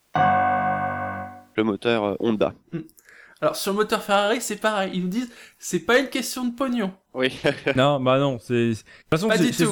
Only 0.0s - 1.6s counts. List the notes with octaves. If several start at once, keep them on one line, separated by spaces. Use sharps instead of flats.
G1 F#5